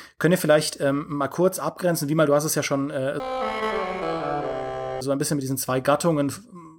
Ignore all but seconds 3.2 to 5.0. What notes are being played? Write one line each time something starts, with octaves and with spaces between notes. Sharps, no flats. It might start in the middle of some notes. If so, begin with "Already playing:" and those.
Already playing: C4
A3
A3
G3
F#3
E3
D3
C3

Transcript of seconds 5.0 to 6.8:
so ein bisschen mit diesen zwei Gattungen